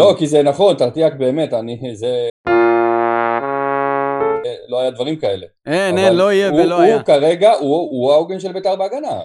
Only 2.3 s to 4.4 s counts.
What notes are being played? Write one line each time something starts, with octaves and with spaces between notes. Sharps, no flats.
A#2 F4
C#3
A4